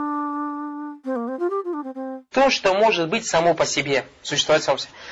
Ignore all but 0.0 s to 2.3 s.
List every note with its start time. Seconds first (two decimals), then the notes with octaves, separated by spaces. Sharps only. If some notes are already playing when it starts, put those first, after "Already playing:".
Already playing: D4
1.04 C4
1.15 A#3
1.27 C4
1.39 F4
1.50 G4
1.64 F4
1.73 D4
1.83 C4
1.94 C4